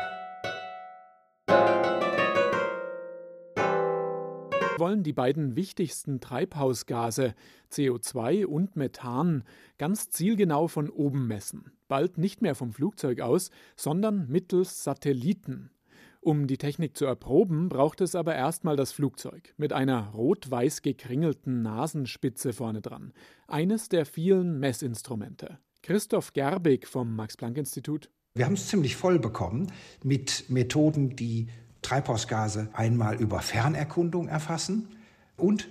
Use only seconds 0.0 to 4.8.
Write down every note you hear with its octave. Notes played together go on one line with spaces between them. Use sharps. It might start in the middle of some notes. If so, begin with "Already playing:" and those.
Already playing: E5 F#5
E5 F#5
A2 F3 G#3 C4 E5 F#5
F5 G5
E5 F#5
D5 E5
D5
C#5 D#5
B4 C#5
A#4 C5
E3 G3 C4 A4 B4
C#5
A#4 C5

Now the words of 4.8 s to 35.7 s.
wollen die beiden wichtigsten Treibhausgase CO2 und Methan ganz zielgenau von oben messen, bald nicht mehr vom Flugzeug aus, sondern mittels Satelliten. Um die Technik zu erproben, braucht es aber erstmal das Flugzeug mit einer rot-weiß gekringelten Nasenspitze vorne dran, eines der vielen Messinstrumente. Christoph Gerbig vom Max-Planck-Institut. Wir haben es ziemlich voll bekommen mit Methoden, die Treibhausgase einmal über Fernerkundung erfassen und